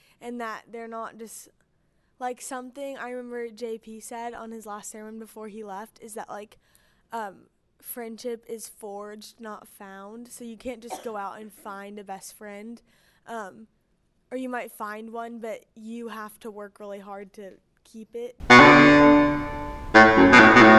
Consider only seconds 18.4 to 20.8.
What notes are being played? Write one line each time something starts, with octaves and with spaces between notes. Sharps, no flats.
B2
D3
A2
F#2
B2
A2
B2
A2